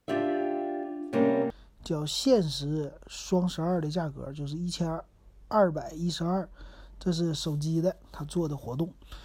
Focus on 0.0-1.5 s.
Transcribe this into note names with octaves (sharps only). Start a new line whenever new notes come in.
D4 F4 G4 D5 E5
C3 G3 A#3 C#4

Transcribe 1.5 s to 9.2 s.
叫限时双十二的价格就是一千二。二百一十二，这是手机的他做的活动。